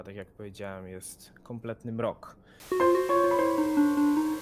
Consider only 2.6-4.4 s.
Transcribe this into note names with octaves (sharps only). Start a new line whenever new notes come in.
F#4
F4 C5 C6
F#4
F4 C#5 C#6
F4
B5
E4 C5 C6
D#4
D4
D4
D#4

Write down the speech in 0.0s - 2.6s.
Tak jak powiedziałem, jest kompletny mrok.